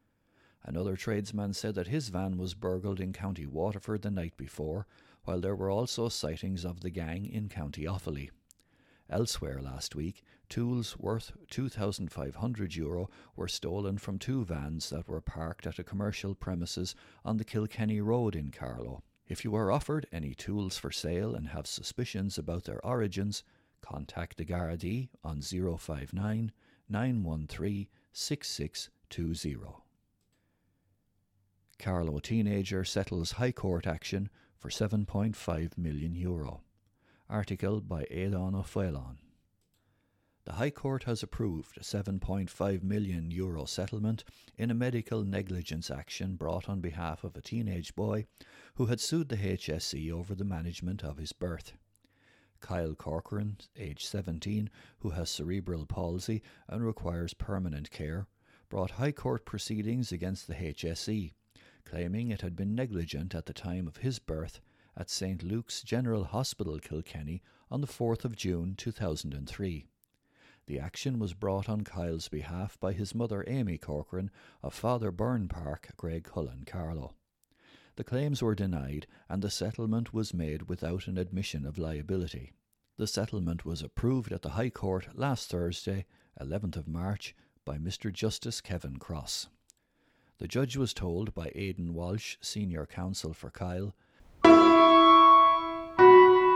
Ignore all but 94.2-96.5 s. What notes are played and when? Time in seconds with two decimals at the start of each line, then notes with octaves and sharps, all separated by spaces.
94.44 E4 C#6
95.99 F#4 B5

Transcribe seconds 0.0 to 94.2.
Another tradesman said that his van was burgled in County Waterford the night before, while there were also sightings of the gang in County Offaly. Elsewhere last week, tools worth €2,500 were stolen from two vans that were parked at a commercial premises on the Kilkenny Road in Carlow. If you are offered any tools for sale and have suspicions about their origins, contact the Gardaí on 059 913 6620. Carlow teenager settles High Court action for 7.5 million euro. Article by Aidan O'Phelan. The High Court has approved a 7.5 million euro settlement in a medical negligence action brought on behalf of a teenage boy who had sued the HSE over the management of his birth. Kyle Corcoran, age 17, who has cerebral palsy and requires permanent care, brought High Court proceedings against the HSE, claiming it had been negligent at the time of his birth at St Luke's General Hospital, Kilkenny, on the 4th of June 2003. The action was brought on Kyle's behalf by his mother Amy Corcoran of Father Burn Park, Graiguecullen, Carlow. The claims were denied and the settlement was made without an admission of liability. The settlement was approved at the High Court last Thursday, 11th of March, by Mr Justice Kevin Cross. The judge was told by Aidan Walsh, senior counsel for Kyle,